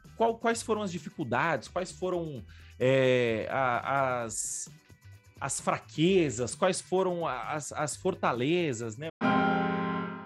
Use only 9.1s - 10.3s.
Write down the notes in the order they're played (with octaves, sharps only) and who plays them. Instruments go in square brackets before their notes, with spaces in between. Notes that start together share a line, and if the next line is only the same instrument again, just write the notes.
[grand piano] F2 G#2 C3 G5 F6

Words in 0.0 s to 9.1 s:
qual, quais foram as dificuldades, quais foram é, a, as as fraquezas, quais foram as, as fortalezas, né?